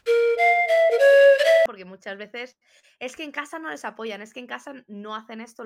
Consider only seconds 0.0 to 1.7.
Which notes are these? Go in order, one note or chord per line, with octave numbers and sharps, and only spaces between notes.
A#4
F5
E5
A#4
C#5
D5
E5